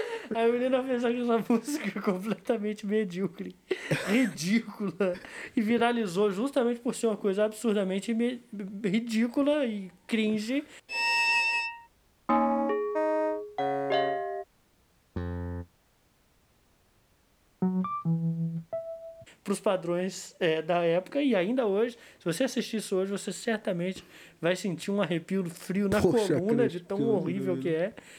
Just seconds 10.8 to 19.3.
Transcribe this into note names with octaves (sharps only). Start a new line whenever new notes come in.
A#5 E7
A#3 C#4 D#4 G#5
G#4
D#4
C#3 F#5
G4 D#5 F5
F2
F#3
D6
E3
E5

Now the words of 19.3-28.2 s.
para os padrões é, da época. E ainda hoje, se você assistir isso hoje, você certamente vai sentir um arrepio frio na Poxa, coluna de tão horrível que é.